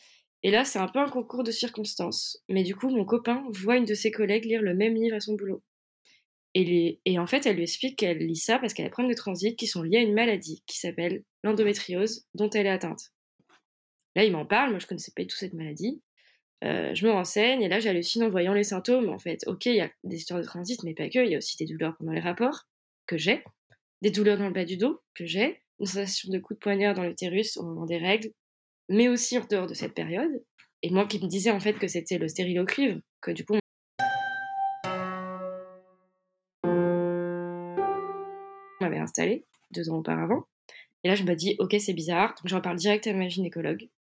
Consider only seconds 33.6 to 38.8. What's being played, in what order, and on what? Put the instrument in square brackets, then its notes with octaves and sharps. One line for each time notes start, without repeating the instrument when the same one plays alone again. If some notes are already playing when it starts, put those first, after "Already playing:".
[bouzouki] G5
F#3
[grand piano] F3
G4